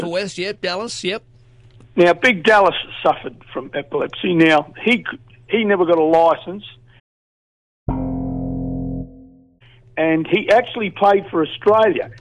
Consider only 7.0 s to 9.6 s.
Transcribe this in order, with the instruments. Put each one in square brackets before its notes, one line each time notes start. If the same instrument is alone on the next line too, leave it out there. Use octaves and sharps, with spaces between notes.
[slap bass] F1 G#2 C4